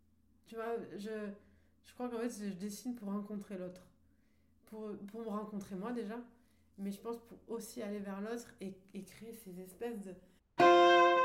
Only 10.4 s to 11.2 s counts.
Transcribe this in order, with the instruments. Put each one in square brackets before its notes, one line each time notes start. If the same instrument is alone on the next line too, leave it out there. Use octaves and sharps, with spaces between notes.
[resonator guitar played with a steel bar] F4 [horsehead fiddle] C5